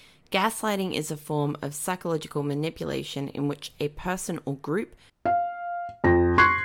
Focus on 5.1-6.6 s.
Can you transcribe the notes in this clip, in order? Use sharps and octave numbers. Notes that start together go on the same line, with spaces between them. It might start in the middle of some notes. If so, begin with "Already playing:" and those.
F5
F2 A#6
C6 C#6 F#6 G#6 C7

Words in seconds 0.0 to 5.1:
Gaslighting is a form of psychological manipulation in which a person or group